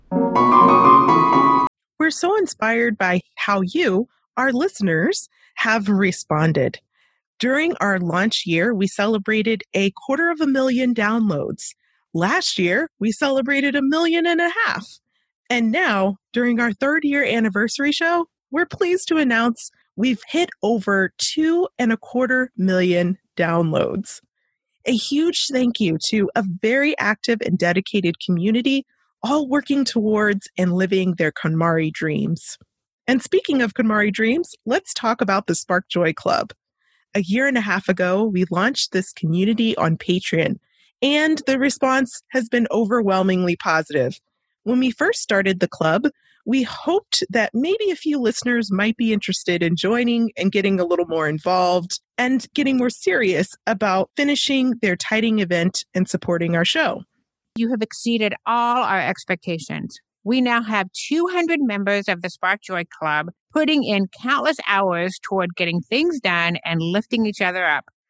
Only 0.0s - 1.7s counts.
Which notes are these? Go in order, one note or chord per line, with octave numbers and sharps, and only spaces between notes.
F#3 A#3
B2 B5 C#6
C6 D6
F#3 A#3
C#6 D#6
C#3 C6 D6
E3 A3 B5 C#6
C#3 B5 C#6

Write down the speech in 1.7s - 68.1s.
We're so inspired by how you, our listeners, have responded. During our launch year, we celebrated a quarter of a million downloads. Last year, we celebrated a million and a half. And now, during our third year anniversary show, we're pleased to announce we've hit over two and a quarter million downloads. A huge thank you to a very active and dedicated community, all working towards and living their KonMari dreams. And speaking of KonMari dreams, let's talk about the Spark Joy Club a year and a half ago, we launched this community on Patreon, and the response has been overwhelmingly positive. When we first started the club, we hoped that maybe a few listeners might be interested in joining and getting a little more involved and getting more serious about finishing their tidying event and supporting our show. You have exceeded all our expectations. We now have 200 members of the Spark Joy Club putting in countless hours toward getting things done and lifting each other up.